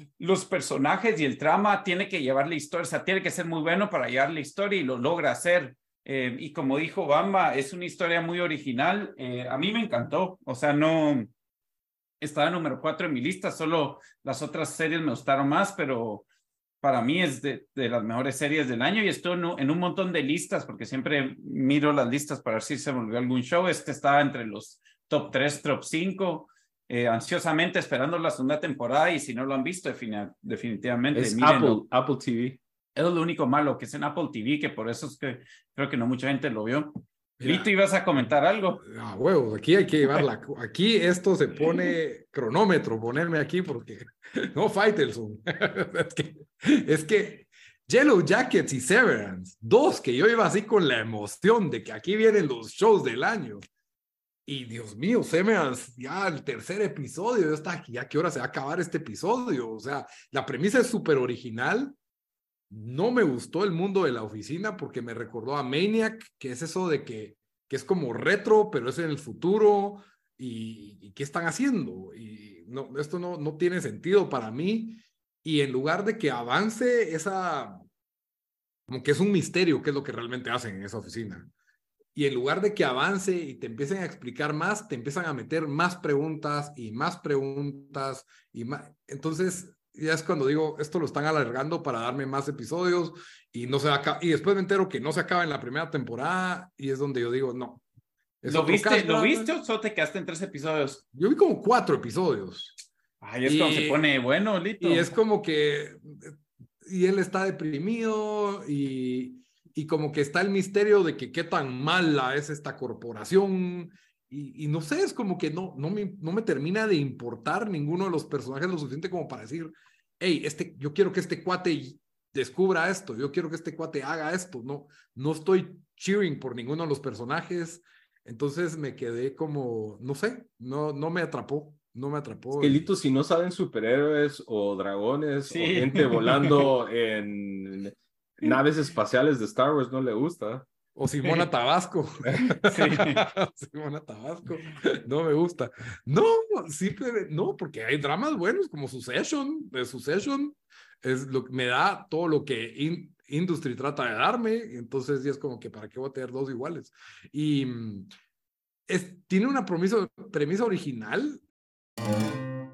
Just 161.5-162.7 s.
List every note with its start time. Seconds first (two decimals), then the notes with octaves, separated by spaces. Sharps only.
161.98 A#2
162.05 G#2
162.13 A2
162.20 D3
162.28 C3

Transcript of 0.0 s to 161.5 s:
los personajes y el trama tiene que llevar la historia, o sea, tiene que ser muy bueno para llevar la historia y lo logra hacer. Eh, y como dijo Bamba, es una historia muy original. A mí me encantó. O sea, no estaba número cuatro en mi lista, solo las otras series me gustaron más, pero para mí es de, las mejores series del año y estoy en un montón de listas porque siempre miro las listas para ver si se me olvidó algún show. Este estaba entre los top tres, top cinco. Eh, ansiosamente esperando la segunda temporada y si no lo han visto, definitivamente. Es Apple, Apple TV. Es lo único malo que es en Apple TV, que por eso es que creo que no mucha gente lo vio. Lito, ibas a comentar algo. Ah, huevos, aquí hay que llevarla. Aquí esto se pone cronómetro, ponerme aquí porque no Faitelson. es que, es que Yellow Jackets y Severance, dos que yo iba así con la emoción de que aquí vienen los shows del año. Y Dios mío, Severance, ya el tercer episodio, ya está aquí, ya qué hora se va a acabar este episodio. O sea, la premisa es súper original no me gustó el mundo de la oficina porque me recordó a Maniac, que es eso de que, que es como retro, pero es en el futuro. ¿Y, qué están haciendo? Y no, esto no, no tiene sentido para mí. Y en lugar de que avance esa, como que es un misterio qué es lo que realmente hacen en esa oficina. Y en lugar de que avance y te empiecen a explicar más, te empiezan a meter más preguntas y más preguntas y más. Entonces, ya es cuando digo, esto lo están alargando para darme más episodios y no se acaba, y después me entero que no se acaba en la primera temporada y es donde yo digo, no. ¿Lo viste, ¿Lo viste o solo te quedaste en tres episodios? Yo vi como cuatro episodios. Ay, es como se pone bueno, Lito. Y es como que, y él está deprimido y, y como que está el misterio de que qué tan mala es esta corporación y, no sé, es como que no, no, me, no me termina de importar ninguno de los personajes lo suficiente como para decir, hey, este, yo quiero que este cuate descubra esto, yo quiero que este cuate haga esto, no, no estoy cheering por ninguno de los personajes, entonces me quedé como, no sé, no, no me atrapó, no me atrapó. Elito, si no saben superhéroes o dragones o gente volando en naves espaciales de Star Wars, no le gusta. O Simona Tabasco. Simona Tabasco. No me gusta. No, simplemente, no, porque hay dramas buenos como Succession. De Succession es lo que me da todo lo que Industry trata de darme. Entonces, ya es como que para qué voy a tener dos iguales. Y mm, es, tiene una premisa original.